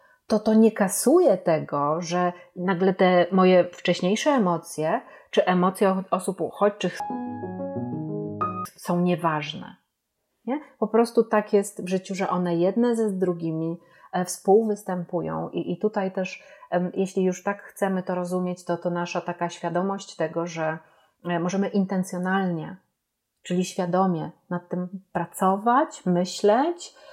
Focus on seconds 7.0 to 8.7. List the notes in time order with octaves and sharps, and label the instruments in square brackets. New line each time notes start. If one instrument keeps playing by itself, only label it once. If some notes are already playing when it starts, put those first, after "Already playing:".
Already playing: [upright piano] G#5
B3
G#2
F#3
C#4
B2
D#3
G#3
G#2
F#3 D#6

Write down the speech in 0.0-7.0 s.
to to nie kasuje tego, że nagle te moje wcześniejsze emocje czy emocje osób uchodźczych